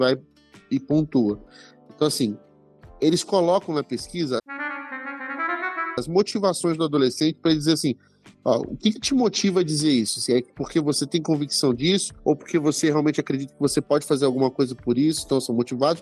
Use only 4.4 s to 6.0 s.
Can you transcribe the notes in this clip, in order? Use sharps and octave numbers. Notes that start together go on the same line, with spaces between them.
C#4
D4
C#4
C4
C#4
C4
C#4
E4
F4
F#4
E4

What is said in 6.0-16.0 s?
as motivações do adolescente para dizer assim: o que, que, te motiva a dizer isso? Se é porque você tem convicção disso, ou porque você realmente acredita que você pode fazer alguma coisa por isso, então são motivados